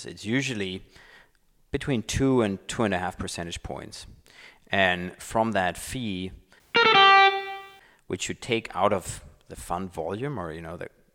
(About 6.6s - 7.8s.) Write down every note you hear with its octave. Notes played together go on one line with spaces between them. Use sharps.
A#4
A4
G4